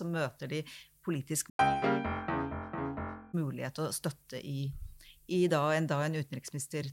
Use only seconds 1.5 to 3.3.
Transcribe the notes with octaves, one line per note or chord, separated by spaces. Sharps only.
C#2 G5
C#3 G3 A#3
F1
E2 C#3
F1
E2 C#3
F1